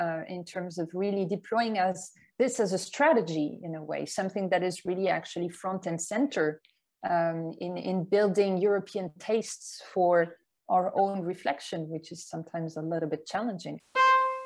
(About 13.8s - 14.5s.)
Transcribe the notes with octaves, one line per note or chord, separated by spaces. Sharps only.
C5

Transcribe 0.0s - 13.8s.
uh, in terms of really deploying as this as a strategy in a way something that is really actually front and center um, in, in building European tastes for our own reflection, which is sometimes a little bit challenging.